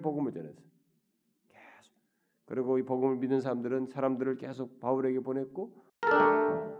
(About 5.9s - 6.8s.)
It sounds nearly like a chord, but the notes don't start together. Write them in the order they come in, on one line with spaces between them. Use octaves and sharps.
A#4 A4 D4 G4 A3